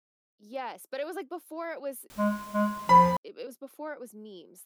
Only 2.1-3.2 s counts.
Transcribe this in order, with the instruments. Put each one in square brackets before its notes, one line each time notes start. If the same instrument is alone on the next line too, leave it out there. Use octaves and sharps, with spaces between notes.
[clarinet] G#3
G#3
[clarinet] F3 [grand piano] B5